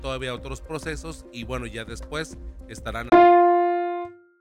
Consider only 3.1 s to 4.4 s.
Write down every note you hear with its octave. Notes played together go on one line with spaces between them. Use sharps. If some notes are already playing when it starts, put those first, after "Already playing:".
F4